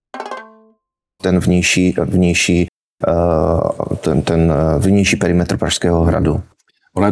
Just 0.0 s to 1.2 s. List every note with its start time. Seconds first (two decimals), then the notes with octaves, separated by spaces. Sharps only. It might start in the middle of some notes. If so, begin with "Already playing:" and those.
0.14 C4
0.20 A4
0.26 G#4
0.31 C5
0.37 A3